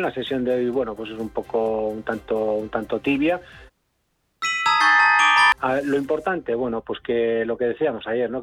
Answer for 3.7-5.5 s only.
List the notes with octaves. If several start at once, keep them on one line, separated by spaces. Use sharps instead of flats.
E6 B6 D#7 F#7
A5 A#5 D#6 E6 G#6
G#5 C#6 G6 A6 C7
A5
C#6 D6 D7 F7 G7
A#5 B5 A6 D7 G7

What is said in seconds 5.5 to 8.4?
lo importante, bueno, pues que lo que decíamos ayer, ¿no?